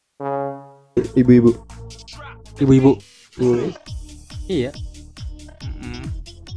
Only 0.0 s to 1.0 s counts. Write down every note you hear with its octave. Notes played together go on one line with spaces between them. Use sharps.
C#3